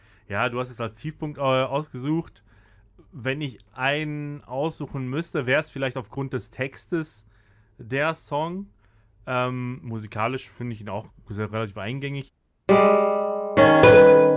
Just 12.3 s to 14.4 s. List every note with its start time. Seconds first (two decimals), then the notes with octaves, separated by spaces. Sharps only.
12.69 G3 G#3
13.57 D#3 C#4
13.83 B4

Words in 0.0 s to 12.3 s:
ja, du hast es als Tiefpunkt äh, ausgesucht. Wenn ich einen aussuchen müsste, wäre es vielleicht aufgrund des Textes der Song. Ähm, musikalisch finde ich ihn auch sehr, relativ eingängig.